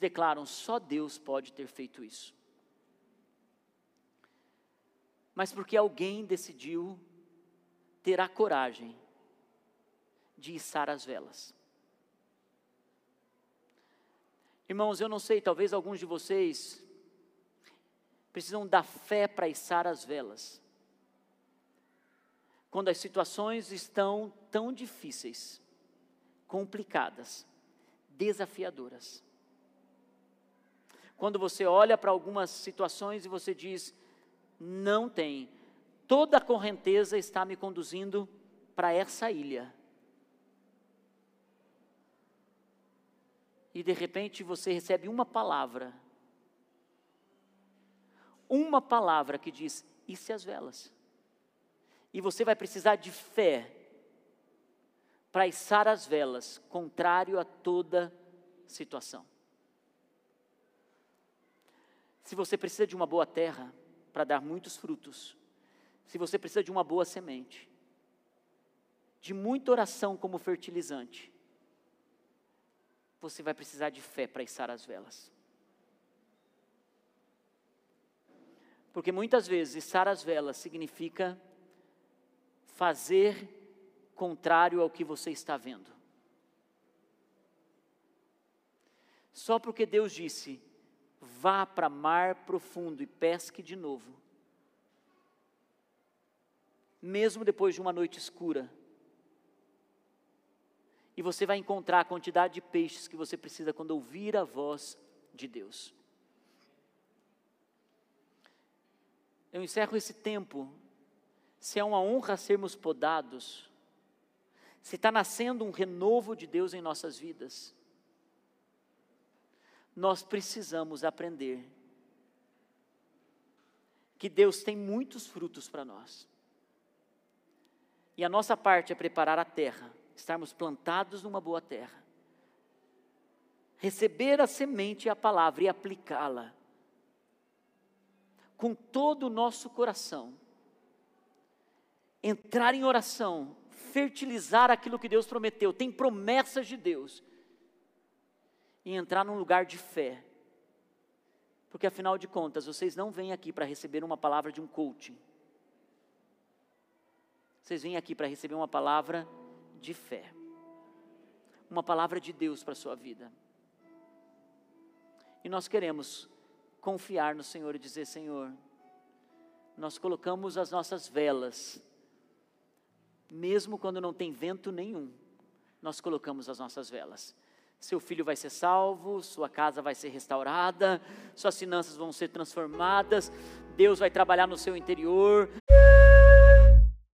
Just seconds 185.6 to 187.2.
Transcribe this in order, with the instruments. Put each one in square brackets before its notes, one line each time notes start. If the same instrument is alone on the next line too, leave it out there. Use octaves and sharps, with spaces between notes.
[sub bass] A1 [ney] C#5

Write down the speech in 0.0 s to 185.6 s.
declaram: só Deus pode ter feito isso. Mas porque alguém decidiu ter a coragem de içar as velas. Irmãos, eu não sei, talvez alguns de vocês precisam da fé para içar as velas. Quando as situações estão tão difíceis complicadas, desafiadoras. Quando você olha para algumas situações e você diz: não tem, toda a correnteza está me conduzindo para essa ilha. E de repente você recebe uma palavra, uma palavra que diz: e se as velas? E você vai precisar de fé para içar as velas, contrário a toda situação. Se você precisa de uma boa terra para dar muitos frutos, se você precisa de uma boa semente, de muita oração como fertilizante, você vai precisar de fé para içar as velas. Porque muitas vezes içar as velas significa fazer contrário ao que você está vendo. Só porque Deus disse: vá para mar profundo e pesque de novo. Mesmo depois de uma noite escura. E você vai encontrar a quantidade de peixes que você precisa quando ouvir a voz de Deus. Eu encerro esse tempo. Se é uma honra sermos podados, se está nascendo um renovo de Deus em nossas vidas, nós precisamos aprender que Deus tem muitos frutos para nós. E a nossa parte é preparar a terra, estarmos plantados numa boa terra, receber a semente e a palavra e aplicá-la com todo o nosso coração, entrar em oração, fertilizar aquilo que Deus prometeu, tem promessas de Deus, e entrar num lugar de fé, porque afinal de contas, vocês não vêm aqui para receber uma palavra de um coaching, vocês vêm aqui para receber uma palavra de fé, uma palavra de Deus para a sua vida. E nós queremos confiar no Senhor e dizer: Senhor, nós colocamos as nossas velas, mesmo quando não tem vento nenhum, nós colocamos as nossas velas. Seu filho vai ser salvo, sua casa vai ser restaurada, suas finanças vão ser transformadas, Deus vai trabalhar no seu interior,